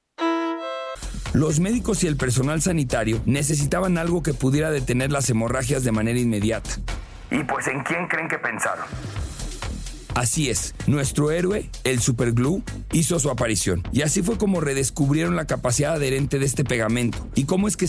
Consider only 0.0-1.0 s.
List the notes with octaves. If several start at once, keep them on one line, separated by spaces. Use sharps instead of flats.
E4 A#4
C5 E5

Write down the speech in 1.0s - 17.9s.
Los médicos y el personal sanitario necesitaban algo que pudiera detener las hemorragias de manera inmediata. ¿Y pues en quién creen que pensaron? Así es, nuestro héroe, el superglue, hizo su aparición. Y así fue como redescubrieron la capacidad adherente de este pegamento y cómo es que